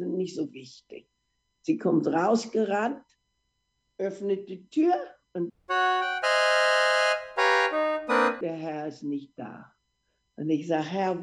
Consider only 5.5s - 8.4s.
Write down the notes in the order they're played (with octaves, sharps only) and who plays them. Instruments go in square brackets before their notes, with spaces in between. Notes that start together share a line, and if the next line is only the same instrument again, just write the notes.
[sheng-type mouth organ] F#4 C#5 F#5
F#5 G5
C5 D#5 E5 G#5 F6 F#6
G4 B4 C#5 F5 G#5 A#5
D#4
A#3 C4 D4 B4 D#6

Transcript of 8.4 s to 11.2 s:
der Herr ist nicht da. Und ich sage, Herr,